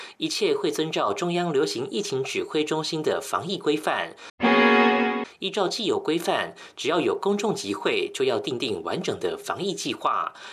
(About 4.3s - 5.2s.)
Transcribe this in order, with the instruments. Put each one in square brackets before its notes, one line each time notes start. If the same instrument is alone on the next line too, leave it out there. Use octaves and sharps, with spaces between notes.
[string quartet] A#3 B3 C#4 F#4 G#4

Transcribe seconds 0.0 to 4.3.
一切会遵照中央流行疫情指挥中心的防疫规范，